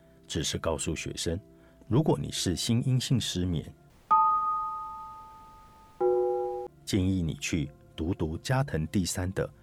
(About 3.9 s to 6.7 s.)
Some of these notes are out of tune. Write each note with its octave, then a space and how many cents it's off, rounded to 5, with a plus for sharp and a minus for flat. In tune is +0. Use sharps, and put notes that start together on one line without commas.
A5 +0 D#6 +0
F#4 -25 B4 +0 G#5 -40